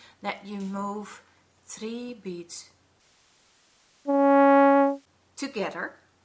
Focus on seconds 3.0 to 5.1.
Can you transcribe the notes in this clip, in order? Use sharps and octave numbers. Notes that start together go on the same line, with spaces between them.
C#4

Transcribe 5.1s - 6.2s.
together.